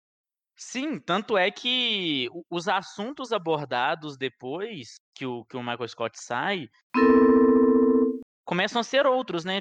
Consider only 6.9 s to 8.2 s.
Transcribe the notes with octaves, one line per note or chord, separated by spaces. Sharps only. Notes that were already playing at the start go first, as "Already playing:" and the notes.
B3 C4 E4 A4 A#4